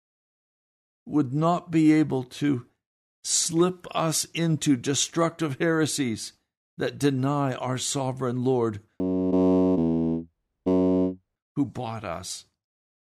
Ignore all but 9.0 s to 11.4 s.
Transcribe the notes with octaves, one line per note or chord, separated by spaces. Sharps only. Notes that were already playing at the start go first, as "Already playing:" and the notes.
Already playing: F#2
F#2
E2
F#2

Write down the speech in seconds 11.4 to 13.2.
who bought us